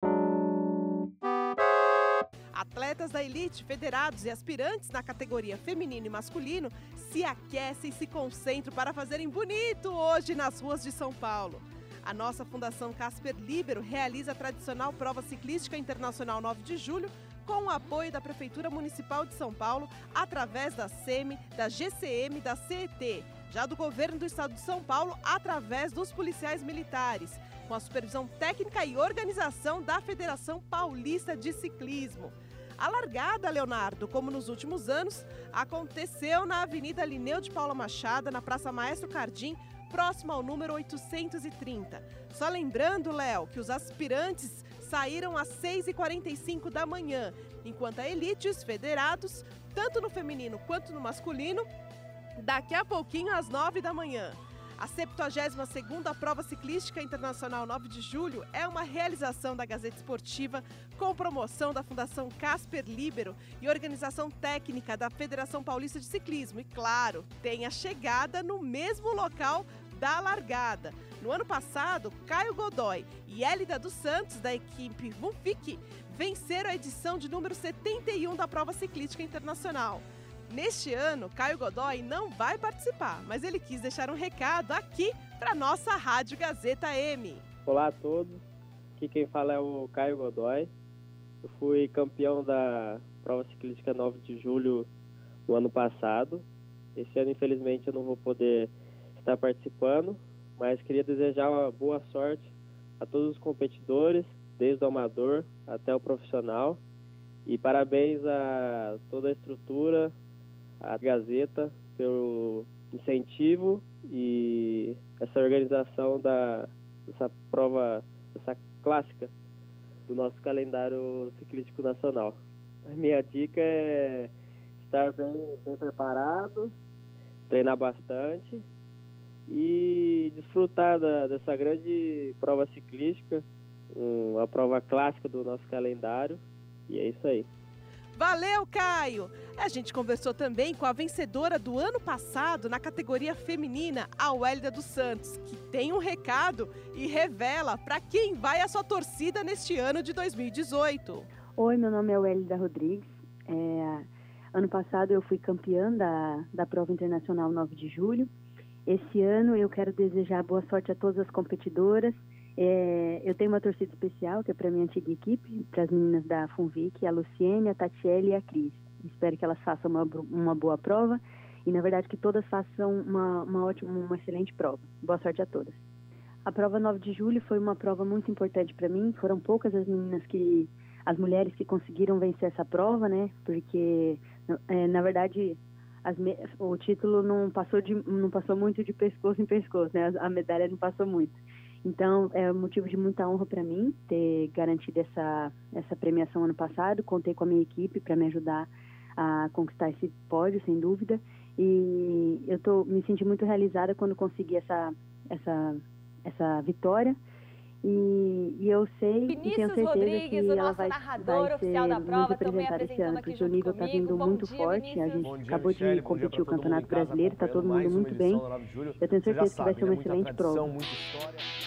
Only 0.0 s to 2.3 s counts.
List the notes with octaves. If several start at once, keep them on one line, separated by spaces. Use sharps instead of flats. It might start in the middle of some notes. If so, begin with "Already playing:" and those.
F#3 G#3 D4
B3 G4
G#4 C5 C#5 E5 F#5